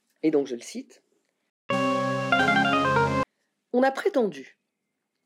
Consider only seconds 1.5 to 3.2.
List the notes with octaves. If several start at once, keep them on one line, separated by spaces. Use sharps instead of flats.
C3 G3 C4 C#5
F5
F2 C#3 G#3 C#4 G5
F5
G5
F5
D#5
C5
A#4
C5